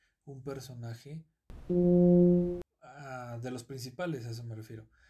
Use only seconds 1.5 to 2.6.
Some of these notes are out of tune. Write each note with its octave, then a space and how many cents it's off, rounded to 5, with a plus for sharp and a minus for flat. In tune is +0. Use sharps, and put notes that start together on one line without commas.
F3 +20